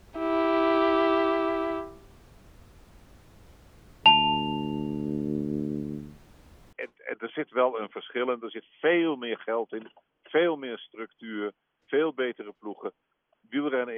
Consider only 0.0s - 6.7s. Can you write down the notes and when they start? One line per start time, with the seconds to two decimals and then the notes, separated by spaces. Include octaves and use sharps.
0.19 E4 G4
4.06 D2 A5 F7